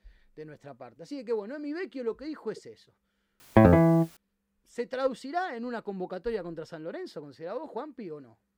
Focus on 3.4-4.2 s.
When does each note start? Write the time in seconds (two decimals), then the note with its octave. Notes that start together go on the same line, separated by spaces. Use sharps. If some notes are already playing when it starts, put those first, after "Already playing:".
3.57 A2
3.65 F2
3.73 E3